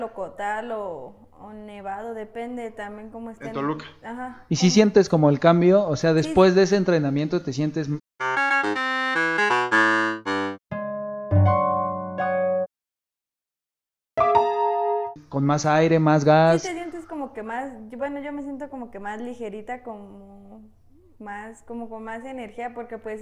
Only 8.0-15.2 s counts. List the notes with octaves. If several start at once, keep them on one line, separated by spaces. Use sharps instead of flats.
C3
C#4
C#4
G#2
C4
E3
G#3
B2
A2
G2
G#3
G2 F#3
F#5 C6 C#6
C#5 F#5 D#6
G#4 E5 F5 D6
A5 A#5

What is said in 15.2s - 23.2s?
con más aire, más gas. Sí, te sientes como que más, bueno, yo me siento como que más ligerita, como más, como con más energía, porque pues